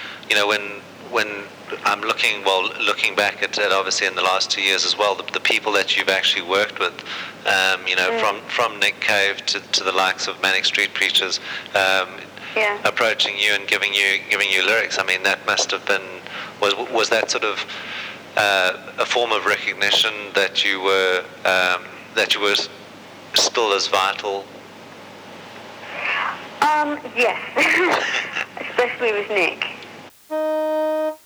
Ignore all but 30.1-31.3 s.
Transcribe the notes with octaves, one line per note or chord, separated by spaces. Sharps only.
D#4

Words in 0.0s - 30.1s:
you know when when I'm looking well looking back at it obviously in the last two years as well the, the people that you've actually worked with um, you know Mm. from from Nick Cave to, to the likes of Manic Street Preachers um, Yeah. approaching you and giving you giving you lyrics I mean that must have been was was that sort of uh, a form of recognition that you were um, that you were still as vital Um, yes, especially with Nick,